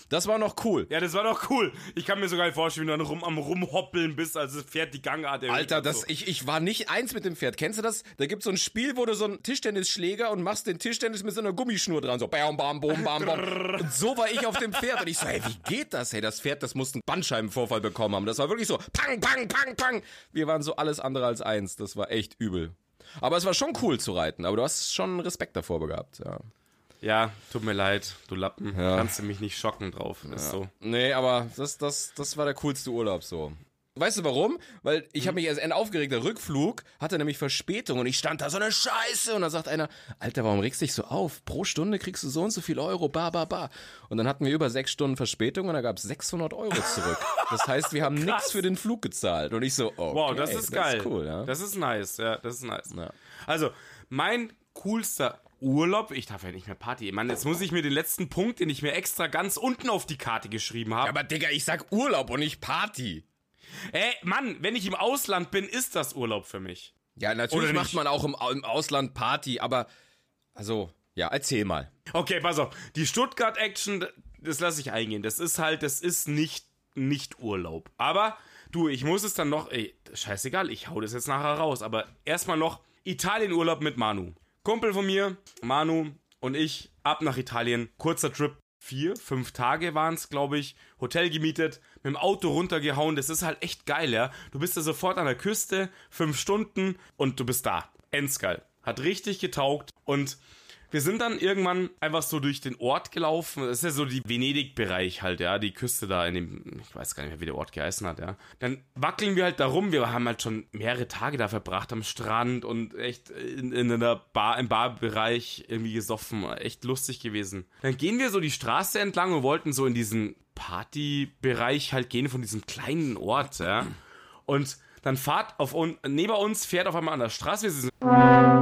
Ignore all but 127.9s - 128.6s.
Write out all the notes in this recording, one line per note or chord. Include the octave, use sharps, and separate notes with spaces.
C3 B3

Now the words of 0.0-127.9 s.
Das war noch cool. Ja, das war noch cool. Ich kann mir sogar vorstellen, wie du dann rum, am rumhoppeln bist, als das Pferd die Gangart Alter, das, so. ich, ich war nicht eins mit dem Pferd. Kennst du das? Da gibt's so ein Spiel, wo du so einen Tischtennisschläger und machst den Tischtennis mit so einer Gummischnur dran. So bam, bam, bam, bam, bam. und so war ich auf dem Pferd. Und ich so, hey, wie geht das? Hey, das Pferd, das muss einen Bandscheibenvorfall bekommen haben. Das war wirklich so pang, pang, pang, pang. Wir waren so alles andere als eins. Das war echt übel. Aber es war schon cool zu reiten. Aber du hast schon Respekt davor gehabt, ja. Ja, tut mir leid, du Lappen. Ja. Kannst du mich nicht schocken drauf. Ist ja. so. Nee, aber das, das, das war der coolste Urlaub so. Weißt du warum? Weil ich habe mich erst aufgeregt. Der Rückflug hatte nämlich Verspätung und ich stand da so eine Scheiße und da sagt einer, Alter, warum regst du dich so auf? Pro Stunde kriegst du so und so viel Euro, ba, ba, ba. Und dann hatten wir über sechs Stunden Verspätung und da gab es 600 Euro zurück. Das heißt, wir haben nichts für den Flug gezahlt und ich so, okay, wow, das ist geil. Das ist cool, ja. Das ist nice, ja, das ist nice. Ja. Also, mein coolster Urlaub, ich darf ja nicht mehr Party. Mann, jetzt muss ich mir den letzten Punkt, den ich mir extra ganz unten auf die Karte geschrieben habe. Ja, aber Digga, ich sag Urlaub und nicht Party. Ey, Mann, wenn ich im Ausland bin, ist das Urlaub für mich. Ja, natürlich macht man auch im, im Ausland Party, aber also, ja, erzähl mal. Okay, pass auf. Die Stuttgart Action, das lasse ich eingehen. Das ist halt, das ist nicht nicht Urlaub. Aber du, ich muss es dann noch, ey, scheißegal, ich hau das jetzt nachher raus, aber erstmal noch Italien Urlaub mit Manu. Kumpel von mir, Manu und ich, ab nach Italien. Kurzer Trip. Vier, fünf Tage waren es, glaube ich. Hotel gemietet, mit dem Auto runtergehauen. Das ist halt echt geil, ja. Du bist ja sofort an der Küste, fünf Stunden und du bist da. Endsgeil. Hat richtig getaugt und wir sind dann irgendwann einfach so durch den Ort gelaufen. Das ist ja so die Venedig-Bereich halt, ja, die Küste da in dem, ich weiß gar nicht mehr, wie der Ort geheißen hat, ja. Dann wackeln wir halt da rum. Wir haben halt schon mehrere Tage da verbracht am Strand und echt in, in einer Bar, im Barbereich irgendwie gesoffen. Echt lustig gewesen. Dann gehen wir so die Straße entlang und wollten so in diesen Partybereich halt gehen von diesem kleinen Ort, ja. Und dann fahrt auf un neben uns fährt auf einmal an der Straße, wir sind